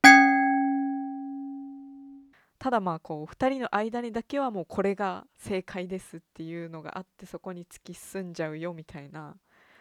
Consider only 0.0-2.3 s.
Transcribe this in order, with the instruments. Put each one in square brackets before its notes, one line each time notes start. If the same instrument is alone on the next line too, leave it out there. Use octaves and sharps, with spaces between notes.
[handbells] C#4 G5 G#6 C#7